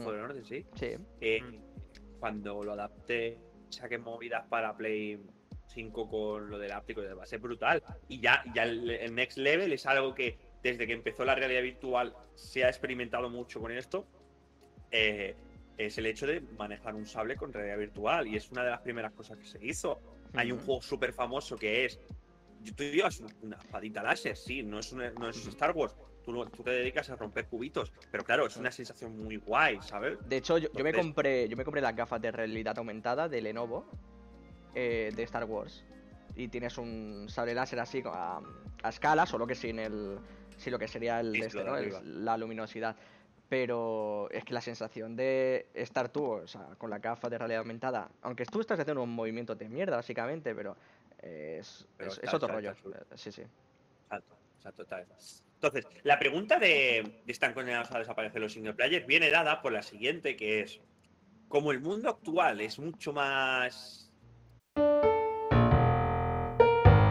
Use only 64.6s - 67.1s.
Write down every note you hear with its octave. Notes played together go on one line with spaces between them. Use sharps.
D4
A4
A#1
E1
A#4
G#1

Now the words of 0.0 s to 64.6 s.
for the Orden, sí. Sí. eh, Mm. cuando lo adapté, saqué movidas para Play 5 con lo del áptico, va a ser brutal. Y ya, ya el, el Next Level es algo que desde que empezó la realidad virtual se ha experimentado mucho con esto. eh, es el hecho de manejar un sable con realidad virtual y es una de las primeras cosas que se hizo. Hay un Ujú. juego súper famoso que es. Tú llevas una espadita láser, sí, no es, una- no es Star Wars. Tú, tú te dedicas a romper cubitos, pero claro, es una sensación muy guay, ¿sabes? De hecho, yo, yo me compré yo me compré las gafas de realidad aumentada de Lenovo eh, de Star Wars. y tienes un sable láser así a, a escala, solo que sin el. sin lo que sería el, este, ¿no? El- la luminosidad. Pero es que la sensación de estar tú, o sea, con la gafa de realidad aumentada, aunque tú estás haciendo un movimiento de mierda, básicamente, pero es, Pero es, está- es otro está- rollo. está. Eh, Sí, sí. Exacto, exacto. Entonces, la pregunta de, de ¿están condenados a desaparecer los single players? viene dada por la siguiente, que es, como el mundo actual es mucho más...